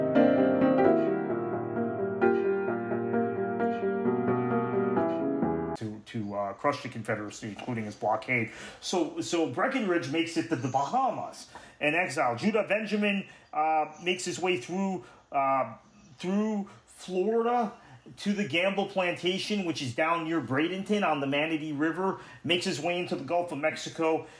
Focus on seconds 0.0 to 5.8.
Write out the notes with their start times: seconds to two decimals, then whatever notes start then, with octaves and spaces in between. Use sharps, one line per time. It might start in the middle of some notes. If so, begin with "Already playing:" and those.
Already playing: C3 D#3 D#4
0.15 A#3 C4 D4
0.38 G3 C4
0.61 D#3 C4
0.78 G4
0.84 A#3 E4 F#4
1.06 G3
1.30 A#2
1.53 A#2
1.76 A#3
1.98 G3
2.21 A#3 F4 G4
2.45 G3
2.68 A#2
2.91 A#2
3.13 A#3
3.36 G3
3.60 A#3
3.82 G3
4.05 B2
4.28 B2
4.51 A#3
4.73 G3
4.96 E3
5.19 C#3
5.42 E2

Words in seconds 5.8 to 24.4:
to, to uh, crush the Confederacy, including his blockade. So, so Breckinridge makes it to the Bahamas in exile. Judah Benjamin uh, makes his way through uh, through Florida to the Gamble Plantation, which is down near Bradenton on the Manatee River, makes his way into the Gulf of Mexico